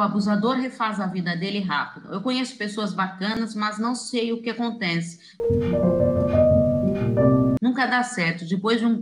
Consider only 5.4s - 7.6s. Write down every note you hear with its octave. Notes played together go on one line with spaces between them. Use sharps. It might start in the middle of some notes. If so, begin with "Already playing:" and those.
Already playing: A#4
G1
F3
D5
F3 C5
G1 D5
G1 D5
G1 D#5
G1
G1
G3
A#2
C2 D5